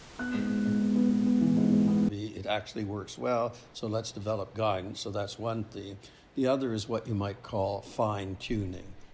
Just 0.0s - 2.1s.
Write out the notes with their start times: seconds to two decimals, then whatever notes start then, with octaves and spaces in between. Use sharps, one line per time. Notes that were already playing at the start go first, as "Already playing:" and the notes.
0.19 B3 F#6
0.34 G#2
0.49 G#2
0.65 G#2
0.79 B3
0.96 B3
1.10 B3
1.26 B3
1.41 E3
1.57 G#2
1.72 G#2
1.87 B3